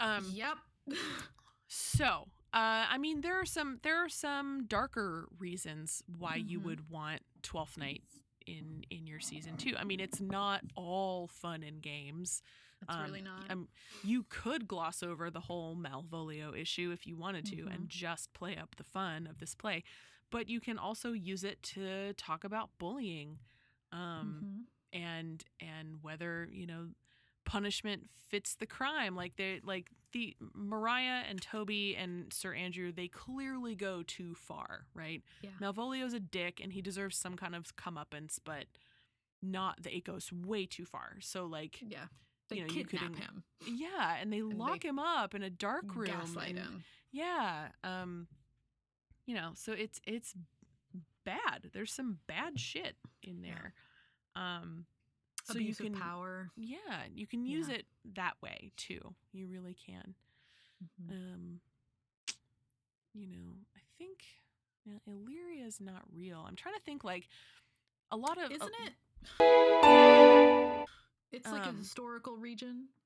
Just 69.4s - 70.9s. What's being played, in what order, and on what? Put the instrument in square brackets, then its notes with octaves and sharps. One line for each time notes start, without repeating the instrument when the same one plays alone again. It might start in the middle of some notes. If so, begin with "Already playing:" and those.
Already playing: [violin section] E4 G#4 B4 [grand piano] G#5
[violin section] B3 D4 G#4 B4 D5 [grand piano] A5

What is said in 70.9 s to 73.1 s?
It's like a um, historical region.